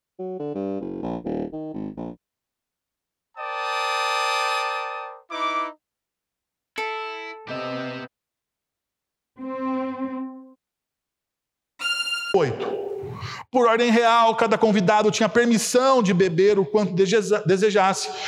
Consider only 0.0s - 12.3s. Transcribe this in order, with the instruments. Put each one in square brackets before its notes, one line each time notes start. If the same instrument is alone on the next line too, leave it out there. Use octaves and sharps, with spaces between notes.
[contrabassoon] F#3
D3
G2
F#1
A#1
D#1
D#3
G#1
A#1
[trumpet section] A#4 C5 D5 G5 A5 D#6
D#4 E4 B4 D6
[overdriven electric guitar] E4 [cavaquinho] A4
[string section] C3 B3 [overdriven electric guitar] G4 E5 [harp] B4 D#5 A5
[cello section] C4
[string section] F6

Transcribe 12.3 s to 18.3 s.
8. Por ordem real, cada convidado tinha permissão de beber o quanto desejasse,